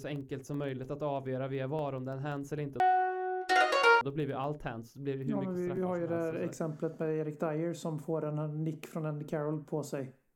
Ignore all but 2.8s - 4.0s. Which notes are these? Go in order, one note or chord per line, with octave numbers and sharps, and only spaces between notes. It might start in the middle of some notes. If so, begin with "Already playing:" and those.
Already playing: F#4
F#4
F5
D#5
C#5
A#4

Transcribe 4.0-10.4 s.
Då blir vi allt hands. Då blir det hur ja, mycket vi, vi har ju det här exemplet med Erik Dyer som får en nick från Andy Carroll på sig.